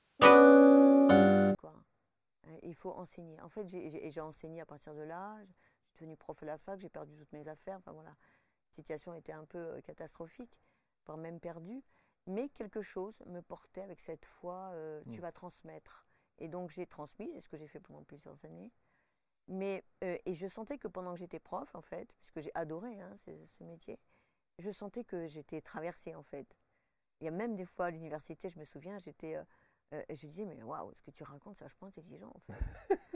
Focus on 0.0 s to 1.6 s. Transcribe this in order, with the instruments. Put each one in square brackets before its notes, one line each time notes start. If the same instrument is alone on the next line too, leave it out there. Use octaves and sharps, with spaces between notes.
[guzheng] B3 F#4 B4 [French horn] C#4 [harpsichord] D4 G#4 D6
[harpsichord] G2 F4 F#5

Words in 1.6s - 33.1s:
Quoi. Il faut enseigner. En fait, j'ai enseigné à partir de là. Je suis devenue prof à la fac, j'ai perdu toutes mes affaires. Enfin, voilà situation était un peu euh, catastrophique, voire même perdue, mais quelque chose me portait avec cette foi, euh, tu mm. vas transmettre. Et donc j'ai transmis, c'est ce que j'ai fait pendant plusieurs années. Mais, euh, et je sentais que pendant que j'étais prof, en fait, puisque j'ai adoré hein, ce, métier, je sentais que j'étais traversée, en fait. Il y a même des fois à l'université, je me souviens, j'étais, je disais, mais waouh, ce que tu racontes, c'est vachement intelligent, en fait.